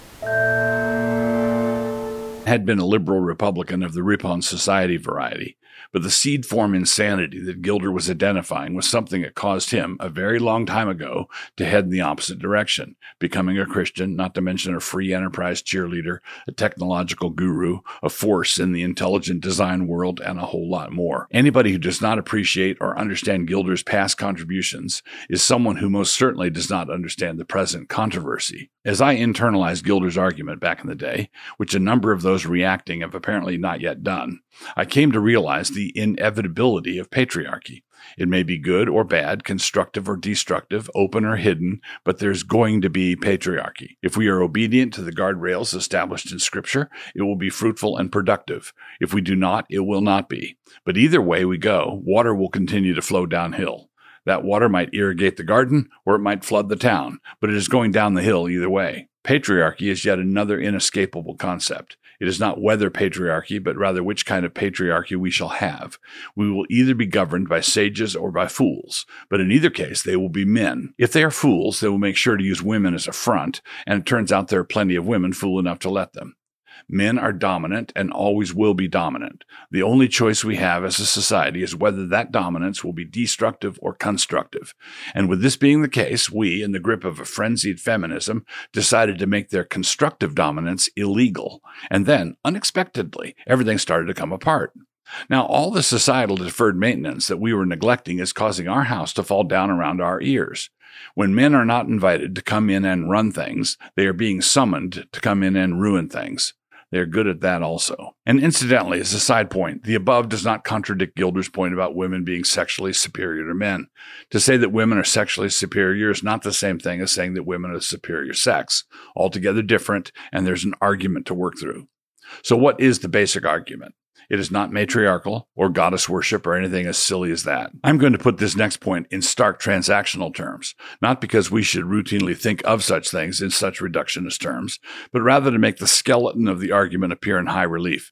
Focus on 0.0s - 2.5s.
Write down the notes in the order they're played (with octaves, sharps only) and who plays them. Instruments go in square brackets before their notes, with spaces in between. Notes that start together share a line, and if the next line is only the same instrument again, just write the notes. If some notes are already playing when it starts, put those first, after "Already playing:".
[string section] A#2 [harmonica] A4 [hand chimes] E5 G6